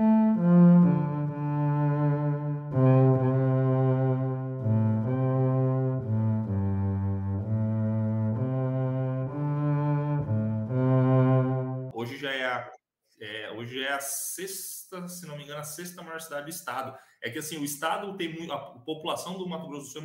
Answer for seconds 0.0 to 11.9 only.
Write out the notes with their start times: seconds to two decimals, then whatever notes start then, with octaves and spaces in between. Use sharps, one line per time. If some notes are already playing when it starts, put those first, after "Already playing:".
Already playing: A3
0.39 F3
0.87 D3
1.33 D3
2.73 C3
3.21 C3
4.61 A2
5.08 C3
6.03 A2
6.49 G2
7.43 A2
8.37 C3
9.30 D3
10.24 A2
10.71 C3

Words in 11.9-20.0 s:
Hoje já é a, é, hoje é a sexta, se não me engano, a sexta maior cidade do estado. É que assim, o estado tem muito, a população do Mato Grosso do Sul é